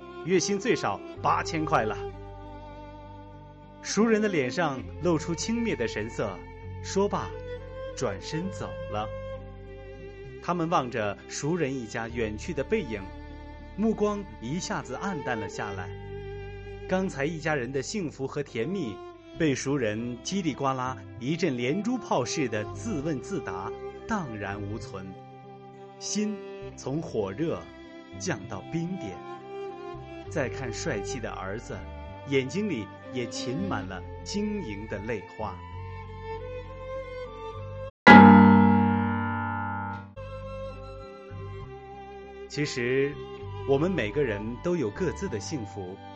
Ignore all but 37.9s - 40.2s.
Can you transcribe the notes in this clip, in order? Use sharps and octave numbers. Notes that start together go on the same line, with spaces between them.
G2 A#3 G#5 F6 G#6 B6